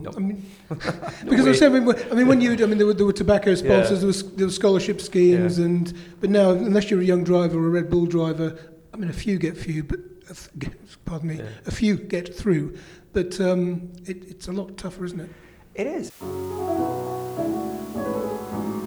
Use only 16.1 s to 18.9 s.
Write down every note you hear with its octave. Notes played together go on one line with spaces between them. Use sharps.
F#2 C#3 F#3
G#4
F#4
E4
B1 B2 F#3 B3 F#4
F#4
D2 D3 G#3 D4 E4
F#4
A1 G#2 G#3 D4 C#5
B4
A4
G#4
A1 G#2 F#3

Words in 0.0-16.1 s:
No. I mean, because I, way. saying, I mean, when you, I mean, there were, there were tobacco sponsors, there, was, there were scholarship schemes, Yeah. and but now, unless you're a young driver or a Red Bull driver, I mean, a few get through, but pardon me, Yeah. a few get through, but um, it, it's a lot tougher, isn't it? It is.